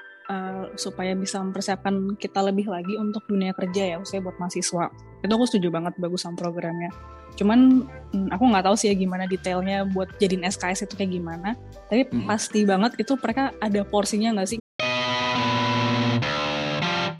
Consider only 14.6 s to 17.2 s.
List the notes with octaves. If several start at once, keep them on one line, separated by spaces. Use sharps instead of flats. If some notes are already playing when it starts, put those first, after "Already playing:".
B3 D#5
A#2 B3
D2
F3 G3